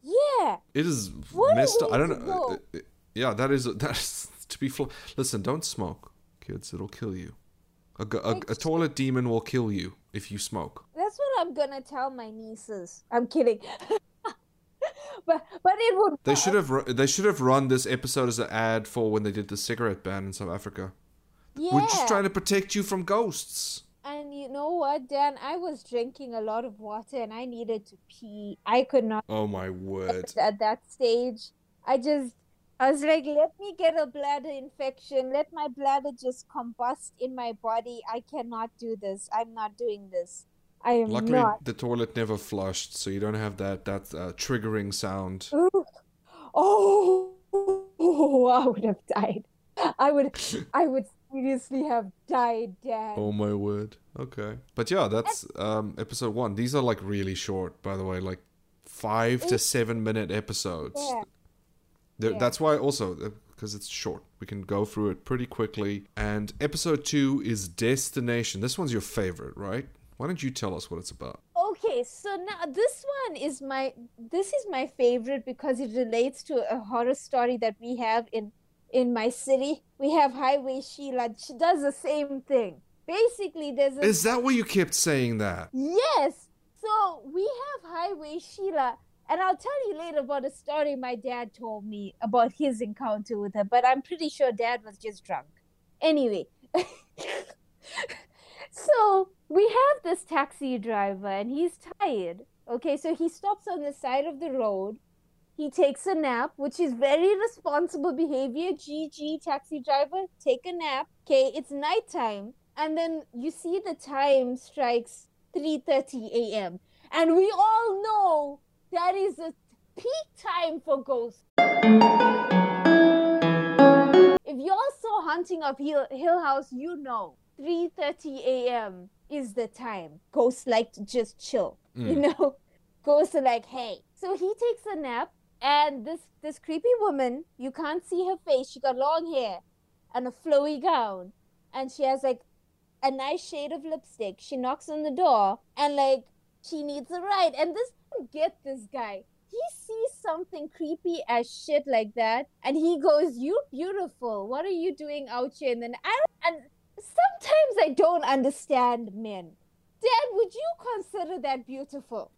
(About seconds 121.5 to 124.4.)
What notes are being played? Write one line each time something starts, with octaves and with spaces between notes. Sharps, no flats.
F5
A3
A#5
B4
F#3
E4
E3
C#4
F#4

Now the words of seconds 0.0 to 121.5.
Yeah. It is What messed up. I don't know. Uh, uh, Yeah, that is that is to be. Fl- Listen, don't smoke, kids. It'll kill you. A a toilet demon will kill you if you smoke. That's what I'm gonna tell my nieces. I'm kidding. but but it would They should have they should have run this episode as an ad for when they did the cigarette ban in South Africa. yeah. We're just trying to protect you from ghosts. And you know what, Dan? I was drinking a lot of water and I needed to pee. I could not Oh my word! at that stage. I just, I was like, let me get a bladder infection. Let my bladder just combust in my body. I cannot do this. I'm not doing this. I am Luckily, not. the toilet never flushed, so you don't have that that uh, triggering sound. Ooh. Oh, I would have died. I would, I would seriously have died, Dan. Oh my word. Okay. But yeah, that's um episode 1. These are like really short, by the way, like 5 to 7 minute episodes. Yeah. Yeah. That's why also because it's short. We can go through it pretty quickly. And episode 2 is Destination. This one's your favorite, right? Why don't you tell us what it's about? Okay, so now this one is my this is my favorite because it relates to a horror story that we have in in my city. We have Highway Sheila. She does the same thing. Basically, there's a Is that why you kept saying that? yes. So we have Highway Sheila, and I'll tell you later about a story my dad told me about his encounter with her. But I'm pretty sure dad was just drunk. Anyway, so we have this taxi driver, and he's tired. Okay, so he stops on the side of the road. He takes a nap, which is very responsible behavior. GG, taxi driver, take a nap. Okay, it's nighttime, and then you see the time strikes 3:30 a.m. And we all know that is a peak time for ghosts.